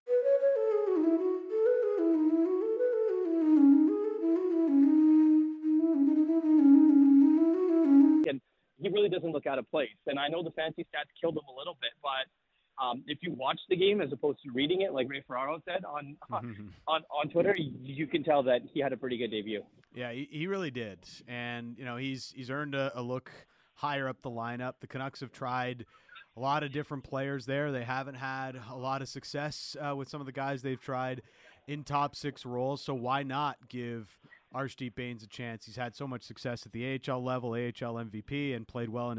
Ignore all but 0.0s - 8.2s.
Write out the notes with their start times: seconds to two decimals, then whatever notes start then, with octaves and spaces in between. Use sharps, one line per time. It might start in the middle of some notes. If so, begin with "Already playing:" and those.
0.08 B4
0.24 C#5
0.39 C#5
0.56 A4
0.72 G#4
0.87 F#4
0.96 D#4
1.04 E4
1.18 F#4
1.51 A4
1.66 B4
1.83 G#4
1.98 E4
2.14 D#4
2.30 E4
2.46 F#4
2.62 A4
2.78 B4
2.93 A4
3.09 F#4
3.25 E4
3.42 D#4
3.57 C#4
3.72 D#4
3.88 G#4
4.04 A4
4.20 E4
4.36 F#4
4.52 E4
4.68 C#4
4.83 D#4
5.63 D#4
5.79 E4
5.94 C#4
6.05 D#4
6.16 D#4
6.26 E4
6.42 D#4
6.59 C#4
6.74 D#4
6.89 C#4
7.02 D#4
7.05 C#4
7.21 D#4
7.37 E4
7.54 F#4
7.69 E4
7.85 C#4
8.01 D#4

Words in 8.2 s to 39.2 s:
and he really doesn't look out of place. And I know the fancy stats killed him a little bit, but um, if you watch the game as opposed to reading it, like Ray Ferraro said on on on Twitter, you, you can tell that he had a pretty good debut. Yeah, he, he really did, and you know he's he's earned a, a look higher up the lineup. The Canucks have tried a lot of different players there. They haven't had a lot of success uh, with some of the guys they've tried in top six roles. So why not give Arshdeep Bains a chance? He's had so much success at the AHL level, AHL MVP, and played well in